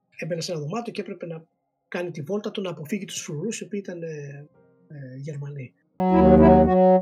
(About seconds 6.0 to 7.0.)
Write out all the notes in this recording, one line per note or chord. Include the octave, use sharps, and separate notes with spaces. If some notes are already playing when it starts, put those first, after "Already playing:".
Already playing: F#3
D#2 E4
F#3 E4
F#3 F#4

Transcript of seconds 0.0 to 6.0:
έμπαινε σε ένα δωμάτιο και έπρεπε να κάνει τη βόλτα του να αποφύγει τους φρουρούς οι οποίοι ήταν ε, ε, Γερμανοί.